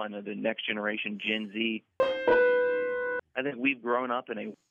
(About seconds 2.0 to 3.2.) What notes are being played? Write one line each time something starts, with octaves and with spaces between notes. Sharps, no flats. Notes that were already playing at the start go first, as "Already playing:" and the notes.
Already playing: C5
B4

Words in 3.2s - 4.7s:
I think we've grown up in a